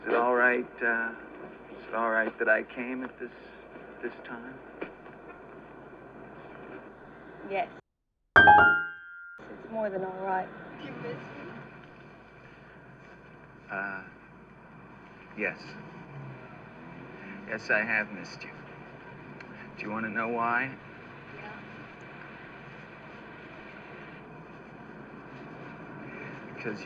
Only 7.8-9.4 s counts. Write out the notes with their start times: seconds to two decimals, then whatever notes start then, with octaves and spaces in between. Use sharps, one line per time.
8.36 G6
8.47 G#5
8.58 F6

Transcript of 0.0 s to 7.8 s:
it all right? Uh, is it all right that I came at this this time? Yes,